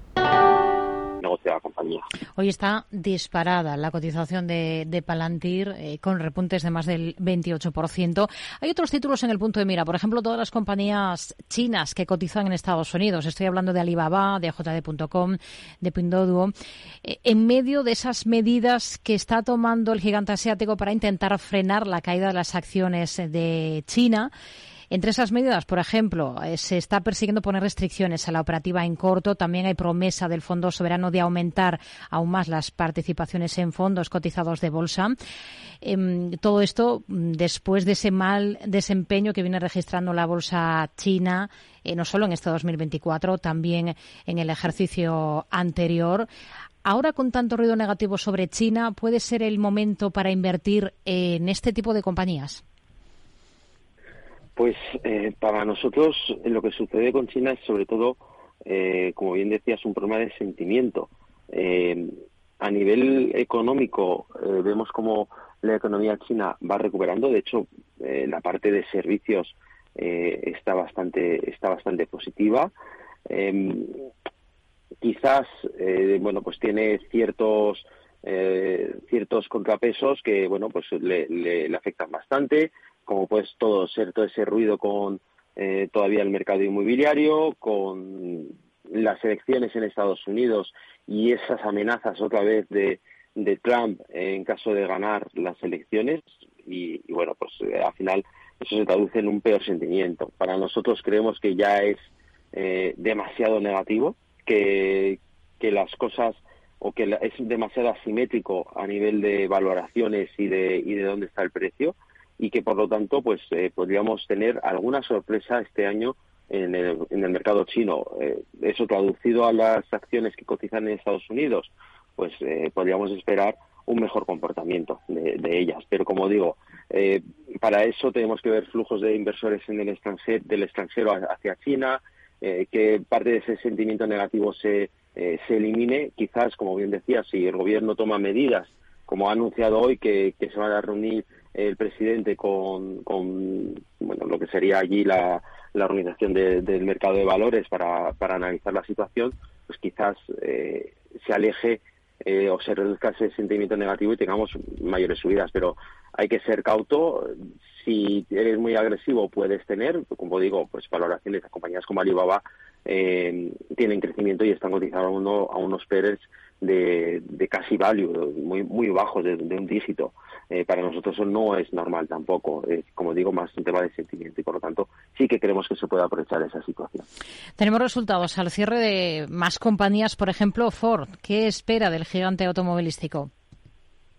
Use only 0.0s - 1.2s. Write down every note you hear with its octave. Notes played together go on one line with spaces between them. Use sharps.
F#4
D4
G4